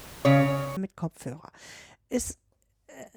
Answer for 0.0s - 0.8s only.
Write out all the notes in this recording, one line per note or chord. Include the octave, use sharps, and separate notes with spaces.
C#3 C#5